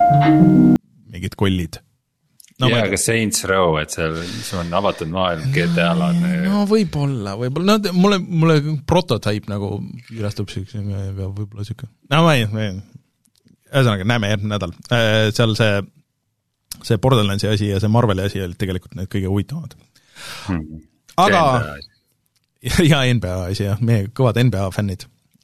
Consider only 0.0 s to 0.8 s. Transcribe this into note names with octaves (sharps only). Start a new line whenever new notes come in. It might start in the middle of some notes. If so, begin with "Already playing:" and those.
Already playing: F5
D3
D#4
F#3
B3